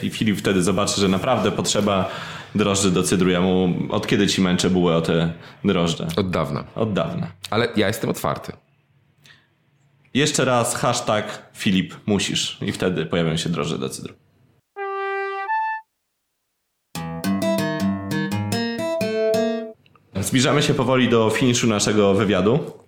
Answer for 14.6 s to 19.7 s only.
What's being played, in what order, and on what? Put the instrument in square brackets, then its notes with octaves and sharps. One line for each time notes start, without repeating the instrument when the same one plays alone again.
[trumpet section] G4
A5
[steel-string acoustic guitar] E2
G2
E4
D#3
G2
D#3
G#2
A#3
E4
A3
A#3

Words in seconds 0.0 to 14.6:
I Filip wtedy zobaczy, że naprawdę potrzeba drożdży do cydru. Ja mu od kiedy ci męczę bułę o te drożdże? Od dawna. Od dawna. Ale ja jestem otwarty. Jeszcze raz hashtag Filip musisz. I wtedy pojawią się drożdże do cydru.